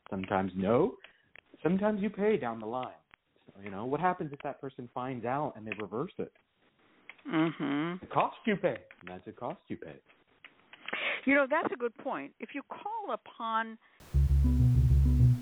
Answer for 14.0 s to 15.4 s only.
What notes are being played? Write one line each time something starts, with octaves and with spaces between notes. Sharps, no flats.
C#2
C#2
B3
B2
C#2
C#2
B3
B2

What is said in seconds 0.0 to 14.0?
Sometimes no, sometimes you pay down the line. So, you know, what happens if that person finds out and they reverse it? Mhm. The cost you pay, and that's a cost you pay. You know, that's a good point. If you call upon